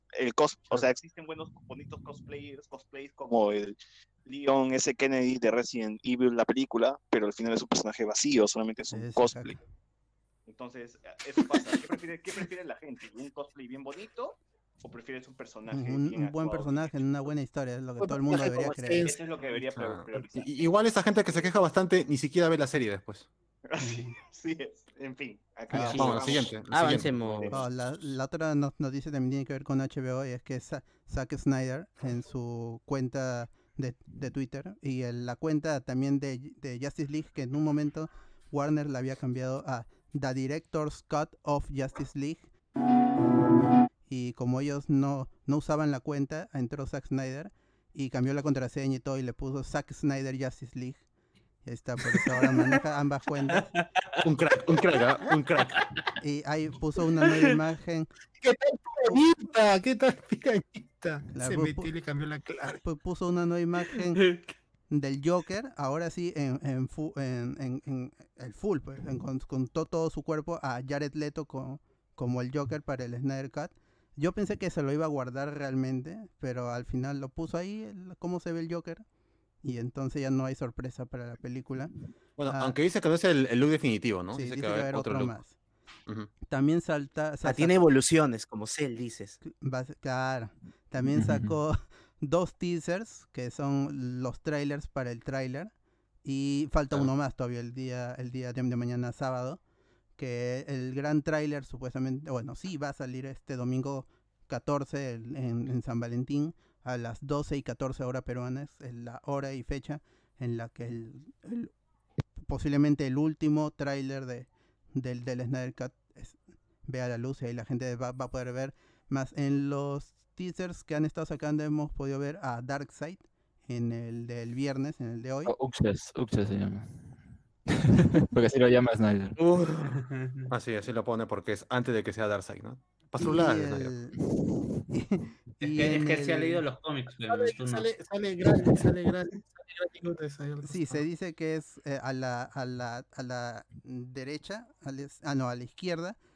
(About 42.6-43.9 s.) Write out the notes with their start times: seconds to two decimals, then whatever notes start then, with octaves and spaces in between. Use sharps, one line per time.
42.76 C#3 B3
43.17 B2 E4
43.38 B2
43.59 C#3 B3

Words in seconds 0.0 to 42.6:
El cos o sea, existen buenos, bonitos cosplayers, cosplays como el Leon S. Kennedy de Resident Evil, la película, pero al final es un personaje vacío, solamente es un Es cosplay. caca. Entonces, eso pasa. ¿Qué prefiere, qué prefiere la gente? ¿Un cosplay bien bonito o prefieres un personaje Un, bien un buen personaje en una buena historia, es lo que Buen todo el mundo debería creer. Eso es lo que debería Claro. priorizar. Igual esa gente que se queja bastante ni siquiera ve la serie después. Así, así es. En fin, acá Ah, Vamos, la siguiente. la siguiente. Avancemos. Oh, la, la otra no- noticia también tiene que ver con HBO y es que Sa- Zack Snyder en su cuenta de, de Twitter y en la cuenta también de, de Justice League que en un momento Warner la había cambiado a The Director's Cut of Justice League